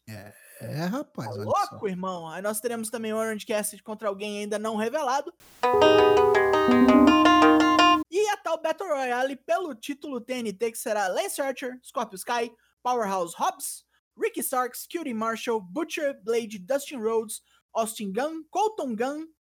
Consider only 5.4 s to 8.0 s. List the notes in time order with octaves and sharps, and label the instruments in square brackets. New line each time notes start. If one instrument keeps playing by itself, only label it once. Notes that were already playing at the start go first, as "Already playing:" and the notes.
[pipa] B3
[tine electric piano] G#4
[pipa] D#4 [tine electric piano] G4
[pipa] B3 [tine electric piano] G#4
[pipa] B3
[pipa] G#3 [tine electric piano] G4
[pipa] D#4
[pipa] G#3 [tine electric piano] B3
[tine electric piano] C4
[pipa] G#3
[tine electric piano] D4
[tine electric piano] D#4 [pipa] F4
[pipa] F4
D#3
F4
F4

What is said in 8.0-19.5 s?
E a tal Battle Royale pelo título TNT, que será Lance Archer, Scorpio Sky, Powerhouse Hobbs, Ricky Starks, Cutie Marshall, Butcher, Blade, Dustin Rhodes, Austin Gunn, Colton Gunn,